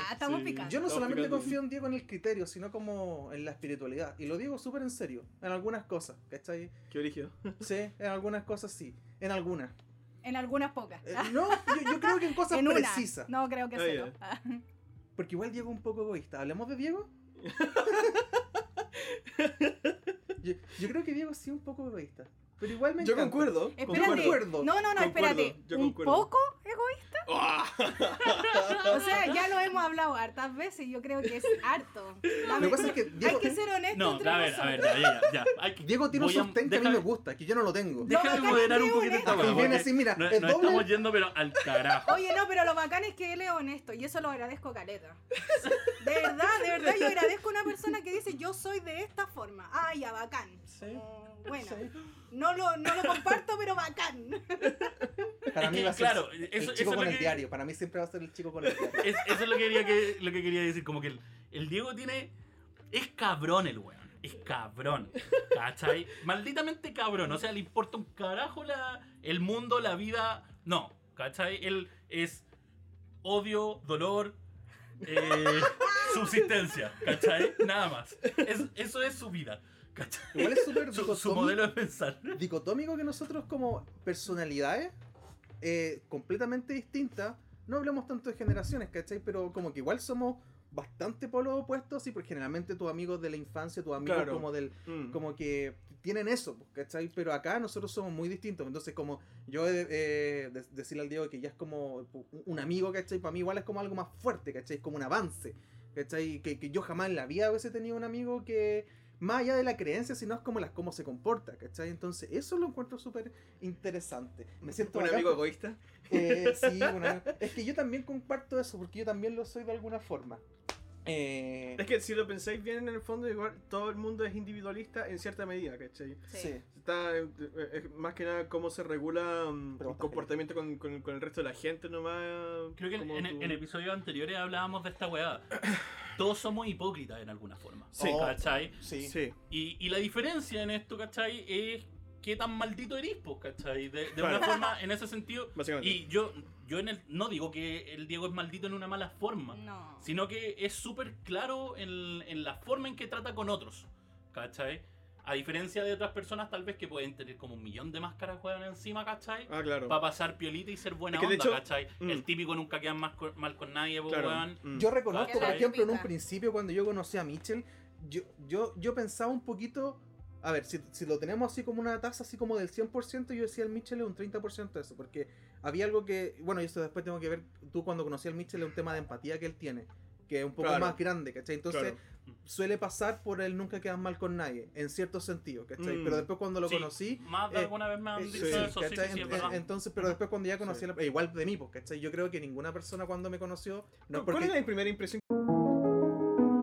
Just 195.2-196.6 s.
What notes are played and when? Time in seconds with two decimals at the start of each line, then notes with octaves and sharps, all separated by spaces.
195.30 A#3
195.48 E3
195.66 C#4
195.84 G#4
196.02 D#4
196.20 G#4
196.38 B3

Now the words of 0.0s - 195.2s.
Ah, estamos Sí. picando. Yo no Estamos solamente picando. confío en Diego en el criterio, sino como en la espiritualidad. Y lo digo súper en serio, en algunas cosas, ¿cachai? Qué origen. Sí, en algunas cosas sí, en algunas. En algunas pocas. Eh, no, yo, yo creo que en cosas en una. precisas. No, creo que Ah, cero. Porque igual Diego es un poco egoísta. ¿Hablemos de Diego? yo, yo creo que Diego sí es un poco egoísta. Pero igual me Yo encanta. concuerdo. Espérate. Concuerdo. No, no, no, espérate. yo ¿Un concuerdo. poco egoísta? Ah, O sea, ya lo hemos hablado hartas veces. Yo creo que es harto. Lo que pasa es que Diego, Hay que ser honesto No, entre a ver, a ver, nosotros. ya, ya, ya. Hay que- Diego tiene un voy a- sostén que a mí me gusta, que yo no lo tengo. Déjame bacán moderar un poquito es esta Y viene así, mira, no- es nos doble- estamos yendo, pero al carajo. Oye, no, pero lo bacán es que él es honesto y eso lo agradezco caleta. De verdad, de verdad, yo agradezco a una persona que dice yo soy de esta forma. Ah, ya, bacán. Sí. Mm, Bueno, Sí. no lo, no lo comparto, pero bacán. Para mí va a ser claro, el eso- chico eso con lo el que- diario. Para mí siempre va a ser el chico con el diario. Es- eso es lo que, quería que, lo que quería decir. Como que el, el Diego tiene. Es cabrón el weón. Es cabrón. ¿Cachai? Malditamente cabrón. O sea, le importa un carajo la, el mundo, la vida. No. ¿Cachai? Él es odio, dolor, eh, subsistencia. ¿Cachai? Nada más. Es- eso es su vida. ¿Cachai? Igual es súper Su, su modelo de pensar. dicotómico que nosotros como personalidades eh, completamente distintas, no hablemos tanto de generaciones, ¿cachai? Pero como que igual somos bastante polos opuestos y porque generalmente tus amigos de la infancia, tus amigos Claro. como del... Mm. Como que tienen eso, pues, ¿cachai? Pero acá nosotros somos muy distintos. Entonces, como yo eh, de- decirle al Diego que ya es como un amigo, ¿cachai? Para mí igual es como algo más fuerte, ¿cachai? Es como un avance, ¿cachai? Que, que yo jamás en la vida hubiese tenido un amigo que, más allá de la creencia, sino es como las cómo se comporta, ¿cachai? Entonces, eso lo encuentro súper interesante. Me siento Un bacán amigo egoísta. eh, sí, una- es que yo también comparto eso, porque yo también lo soy de alguna forma. Eh, Es que si lo pensáis bien, en el fondo, igual todo el mundo es individualista en cierta medida, ¿cachai? sí. Está eh, es más que nada cómo se regula Pero el comportamiento con, con- con el resto de la gente nomás. Creo que en, tú- episodios anteriores hablábamos de esta weá. Todos somos hipócritas en alguna forma. Sí. ¿Cachai? Sí. Sí. Y, y la diferencia en esto, ¿cachai? Es qué tan maldito eres, pues, ¿cachai? De, de Claro. una forma, en ese sentido. Básicamente. Y yo, yo en el, no digo que el Diego es maldito en una mala forma, No. sino que es súper claro en, en la forma en que trata con otros, ¿cachai? A diferencia de otras personas tal vez que pueden tener como un millón de máscaras juegan encima, ¿cachai? Ah, claro. Para pasar piolita y ser buena Es que de onda, hecho- ¿cachai? mm. El típico nunca quedan mal con, mal con nadie, Claro. weón. Mm. Yo reconozco, por ejemplo, en un principio cuando yo conocí a Mitchell, yo, yo, yo pensaba un poquito, a ver, si, si lo tenemos así como una tasa así como del 100%, yo decía el Mitchell es un 30% de eso, porque había algo que, bueno, y eso después tengo que ver, tú cuando conocí al Mitchell es un tema de empatía que él tiene, que es un poco Claro. más grande, ¿cachai? Entonces Claro. suele pasar por el nunca quedas mal con nadie, en cierto sentido, ¿cachai? Mm. Pero después cuando lo Sí, conocí... Más de eh, alguna vez me han eh, dicho sí, eso, sí, ¿cachai? sí, sí, es En- verdad. Entonces, pero después cuando ya conocí la- igual de mí, pues, ¿cachai? Yo creo que ninguna persona cuando me conoció, no ¿Cuál porque es la primera impresión